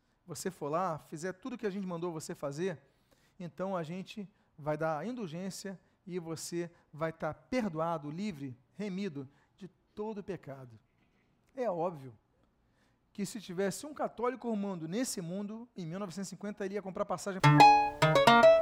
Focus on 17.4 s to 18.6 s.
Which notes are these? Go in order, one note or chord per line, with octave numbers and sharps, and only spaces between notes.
D3
G#5
D#3
C#5
A#3
E5